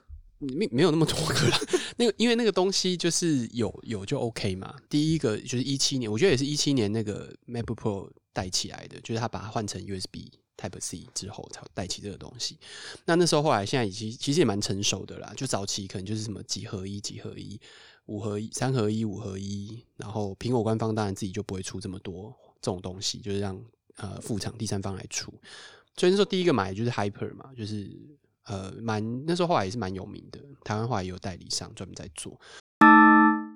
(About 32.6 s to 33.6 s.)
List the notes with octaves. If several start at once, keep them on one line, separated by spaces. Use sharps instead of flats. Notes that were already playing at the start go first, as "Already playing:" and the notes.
A3 D#4 A5 D6 E6 A6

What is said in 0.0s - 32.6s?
没没有那么多个啦。那个因为那个东西就是有有就 OK 嘛。第一个就是一七年，我觉得也是一七年那个 MacBook Pro 带起来的，就是它把它换成 USB Type C 之后才带起这个东西。那那时候后来现在已经其实也蛮成熟的啦，就早期可能就是什么几合一、几合一、五合一、三合一、五合一，然后苹果官方当然自己就不会出这么多这种东西，就是让呃副厂第三方来出。所以那时候第一个买就是 Hyper 嘛，就是 呃蛮那时候后来也是蛮有名的，台湾后来也有代理商专门在做。